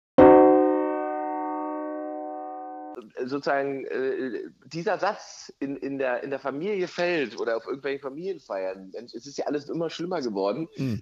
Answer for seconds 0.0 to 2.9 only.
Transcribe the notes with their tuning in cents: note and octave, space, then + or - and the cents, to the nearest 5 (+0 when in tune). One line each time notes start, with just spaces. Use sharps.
D#4 -40 F#4 +20 C5 -20